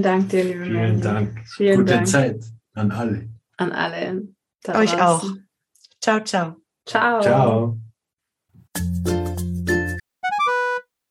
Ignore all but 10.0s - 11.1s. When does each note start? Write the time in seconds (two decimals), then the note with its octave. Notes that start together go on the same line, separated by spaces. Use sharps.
10.24 F#5
10.32 G#5
10.39 D6
10.47 B4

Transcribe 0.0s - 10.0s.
Dank dir, liebe Vielen Dank. Vielen Gute Dank. Zeit an alle. An alle. Euch auch. Ciao, ciao. Ciao. Ciao.